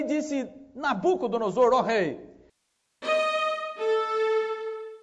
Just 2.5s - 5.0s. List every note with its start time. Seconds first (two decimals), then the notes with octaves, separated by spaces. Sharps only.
3.04 D#5
3.77 A4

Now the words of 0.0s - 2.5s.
e disse: Nabucodonosor, ó oh rei,